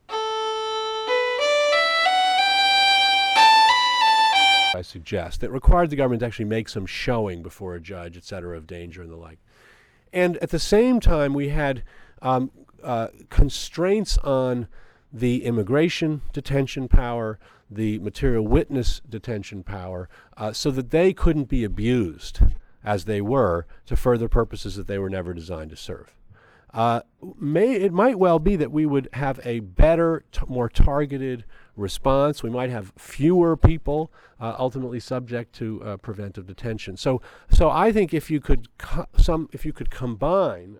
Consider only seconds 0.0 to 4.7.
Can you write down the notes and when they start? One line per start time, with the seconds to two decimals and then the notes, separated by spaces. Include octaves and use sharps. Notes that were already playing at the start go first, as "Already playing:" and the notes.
0.10 A4
1.08 B4
1.40 D5
1.73 E5
2.05 F#5
2.38 G5
3.36 A5
3.69 B5
4.01 A5
4.34 G5